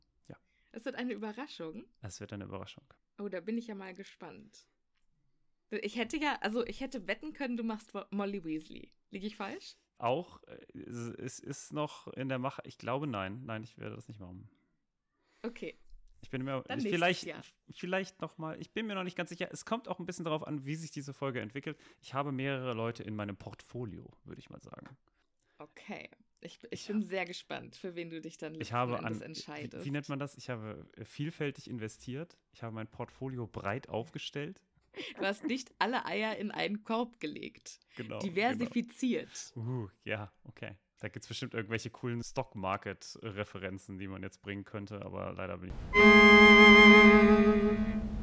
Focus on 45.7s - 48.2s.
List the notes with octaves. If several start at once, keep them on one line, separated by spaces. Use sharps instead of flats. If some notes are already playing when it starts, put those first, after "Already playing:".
G#3 A3 G#4 C6